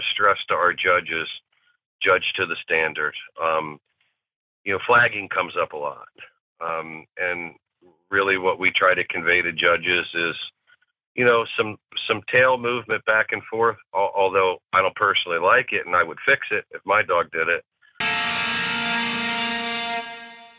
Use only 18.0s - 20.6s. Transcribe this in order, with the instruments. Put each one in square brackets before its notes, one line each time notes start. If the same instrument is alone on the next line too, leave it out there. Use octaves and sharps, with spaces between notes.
[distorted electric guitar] A#3 A4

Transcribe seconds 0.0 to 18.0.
stressed to our judges, judge to the standard. Um, you know, flagging comes up a lot, um, and really, what we try to convey to judges is, you know, some some tail movement back and forth. Although I don't personally like it, and I would fix it if my dog did it.